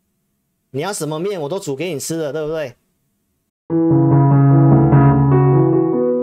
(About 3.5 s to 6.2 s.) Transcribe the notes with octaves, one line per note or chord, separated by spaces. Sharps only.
E3
C#3
C#3
C#3
E3
D2
C#3
C#3
F#4
E3
F#4
B3